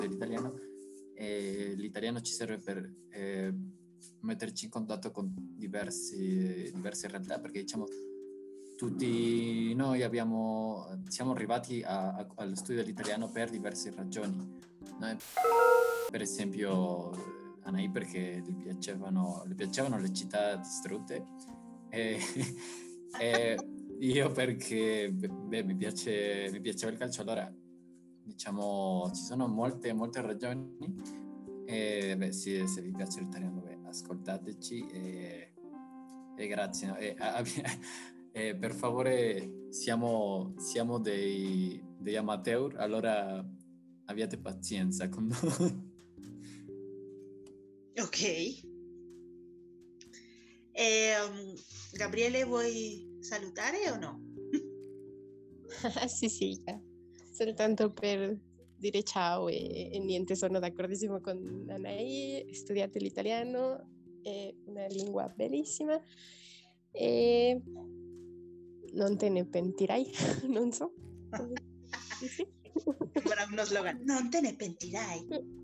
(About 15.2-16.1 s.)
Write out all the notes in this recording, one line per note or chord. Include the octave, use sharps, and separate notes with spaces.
F#5
A#4
A#5
B4